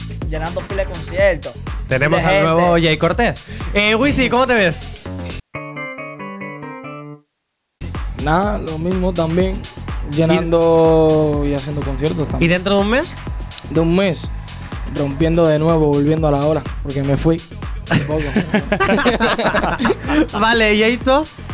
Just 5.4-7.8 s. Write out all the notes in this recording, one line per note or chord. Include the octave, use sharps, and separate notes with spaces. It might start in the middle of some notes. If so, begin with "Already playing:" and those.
D3 C#5 D#5
C4 C5 D5
D3 C#5 D#5
G3 B4 C#5
D3 B4 C#5
C4 A#4 C5
D3 D5 E5